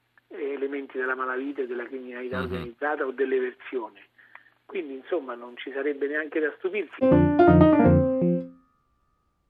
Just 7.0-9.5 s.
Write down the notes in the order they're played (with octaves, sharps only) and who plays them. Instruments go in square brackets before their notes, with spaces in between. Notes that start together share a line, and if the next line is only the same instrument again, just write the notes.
[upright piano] C4
[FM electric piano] F2 D3 F3 [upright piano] D4
[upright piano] F4
[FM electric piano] F2 D3 F3 [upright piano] D#4
[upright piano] D#4
D4
A#3
[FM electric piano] F2 D3 F3 [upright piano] C4
[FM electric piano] F3